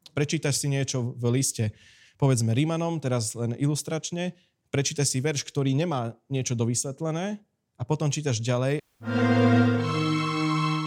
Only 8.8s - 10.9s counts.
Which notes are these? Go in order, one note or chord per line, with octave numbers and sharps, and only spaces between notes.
A2 A#3 B3 A#4 C5 F5
D#3 C6 C#6 E6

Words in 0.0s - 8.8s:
Prečítaš si niečo v liste, povedzme Rímanom, teraz len ilustračne, prečítaš si verš, ktorý nemá niečo dovysvetlené a potom čítaš ďalej